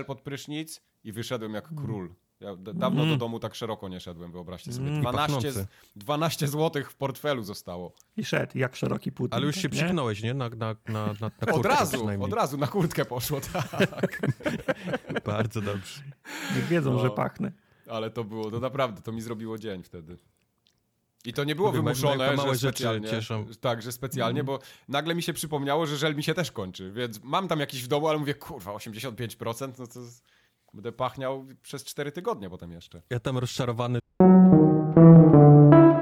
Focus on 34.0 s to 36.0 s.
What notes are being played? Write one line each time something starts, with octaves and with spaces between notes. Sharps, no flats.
F#3
D#3
E3
D#3
D3
E4